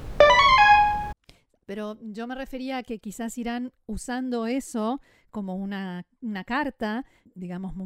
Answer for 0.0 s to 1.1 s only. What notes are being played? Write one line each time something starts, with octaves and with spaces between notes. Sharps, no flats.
D5
B5
C#6
C6
G#5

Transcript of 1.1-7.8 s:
Pero yo me refería a que quizás irán usando eso como una, una carta, digamos,